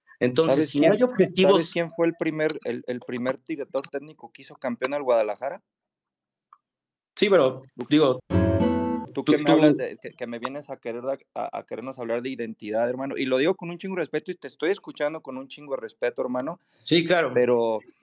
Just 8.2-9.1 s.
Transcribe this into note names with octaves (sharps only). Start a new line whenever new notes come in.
F2 G#2 F#3 C#4 D4 E4
A3 B3 E4 B4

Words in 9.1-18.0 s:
Tú, tú que me hablas de que, que, me vienes a querer a, a, querernos hablar de identidad, hermano, y lo digo con un chingo de respeto y te estoy escuchando con un chingo de respeto, hermano. Sí, claro. Pero